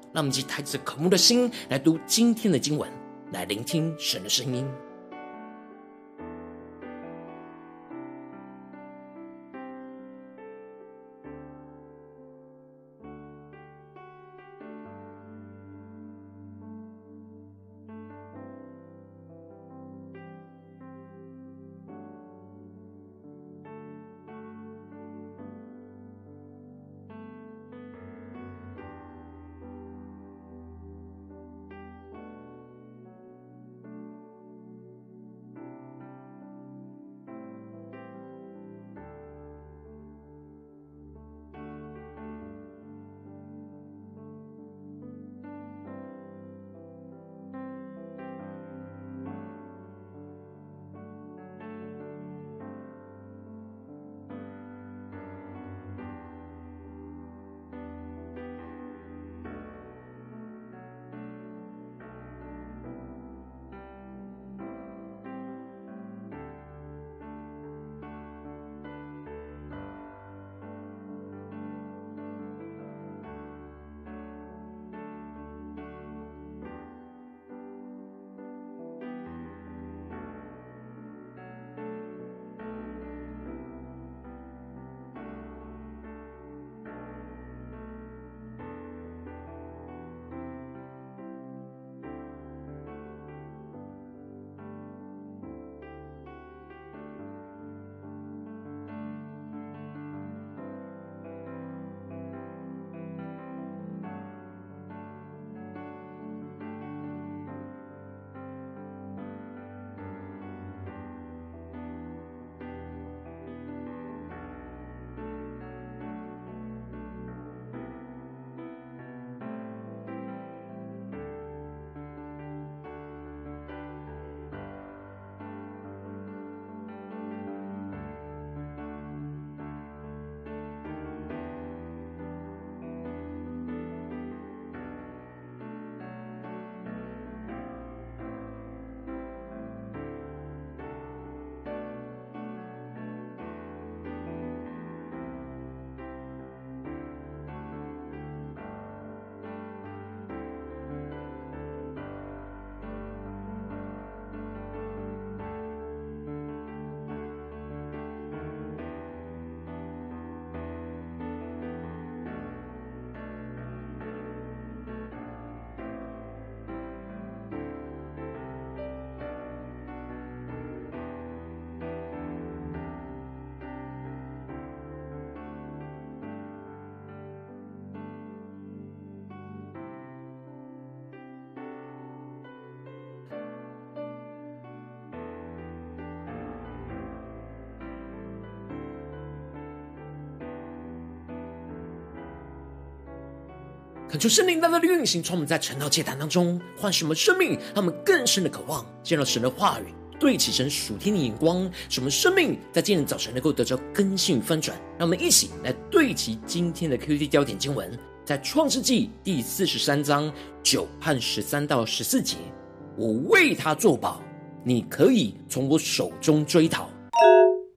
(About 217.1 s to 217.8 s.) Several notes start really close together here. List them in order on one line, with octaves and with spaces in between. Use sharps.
A#5 F5 E5 G#4 F#4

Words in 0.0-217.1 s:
让我们一起抬着渴慕的心来读今天的经文，来聆听神的声音。恳求圣灵大大的运行，从我们在晨祷祭坛当中唤醒我们生命，让我们更深的渴望见到神的话语，对齐神属天的眼光，使我们生命在今天早晨能够得着更新翻转。让我们一起来对齐今天的 QT 焦点经文，在创世纪第四十三章九和十三到十四节。我为他作保，你可以从我手中追讨。